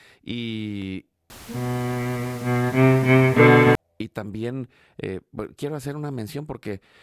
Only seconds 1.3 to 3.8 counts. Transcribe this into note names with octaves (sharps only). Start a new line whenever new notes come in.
B2
B2
C3
C3
B2 D3